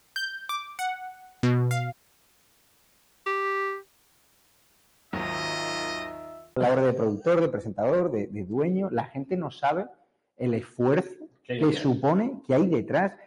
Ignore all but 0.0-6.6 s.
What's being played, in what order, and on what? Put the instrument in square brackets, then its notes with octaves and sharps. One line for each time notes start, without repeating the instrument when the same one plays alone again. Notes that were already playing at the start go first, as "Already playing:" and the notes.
[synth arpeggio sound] G6
D6
F#5
B2
F5
[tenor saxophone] G4
[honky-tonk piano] G#1 D#2 F#3 [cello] D#3 F4 [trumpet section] D#4 E5 [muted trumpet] D#5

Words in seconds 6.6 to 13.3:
labor de productor, de presentador, de, de dueño. La gente no sabe el esfuerzo que supone que hay detrás.